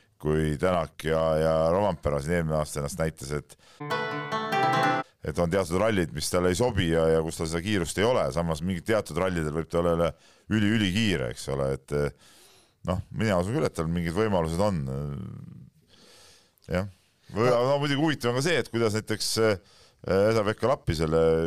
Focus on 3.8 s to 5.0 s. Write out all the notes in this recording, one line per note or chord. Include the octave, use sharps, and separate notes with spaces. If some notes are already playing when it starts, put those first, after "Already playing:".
Already playing: D3
A3 B4
D3
A3
C3 G4
E4
E3 A3 C4
D4